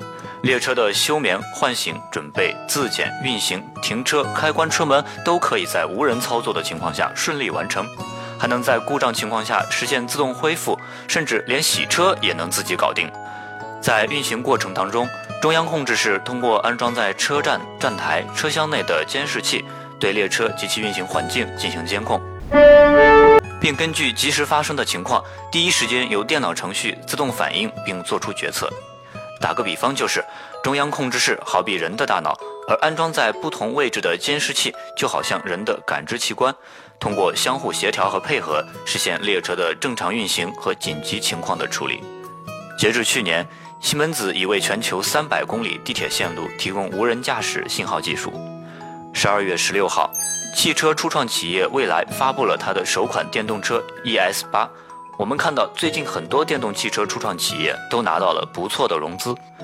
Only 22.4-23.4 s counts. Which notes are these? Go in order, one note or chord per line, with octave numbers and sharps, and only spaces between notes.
D4
A4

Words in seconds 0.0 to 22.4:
列车的休眠、唤醒、准备、自检、运行、停车、开关车门，都可以在无人操作的情况下顺利完成。还能在故障情况下实现自动恢复，甚至连洗车也能自己搞定。在运行过程当中，中央控制室通过安装在车站、站台、车厢内的监视器，对列车及其运行环境进行监控，